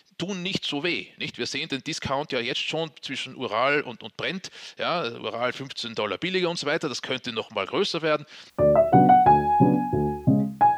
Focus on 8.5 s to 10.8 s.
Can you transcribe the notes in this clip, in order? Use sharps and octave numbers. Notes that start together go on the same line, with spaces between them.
D2 D5
E5
C#3 F#3 B3 D4 F#5
F#5
D2 G#5
C#3 F#3 B3 D4
D2
C#3 G#3
G#5